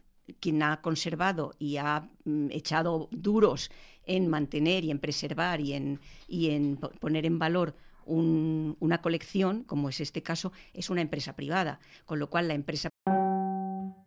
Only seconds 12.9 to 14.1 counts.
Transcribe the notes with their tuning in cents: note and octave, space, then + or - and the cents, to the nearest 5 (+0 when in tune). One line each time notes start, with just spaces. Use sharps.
F#3 +40 G5 -30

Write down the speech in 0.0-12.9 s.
quien ha conservado y ha mm, echado duros en mantener y en preservar y en, y en poner en valor una colección, como es este caso, es una empresa privada, con lo cual la empresa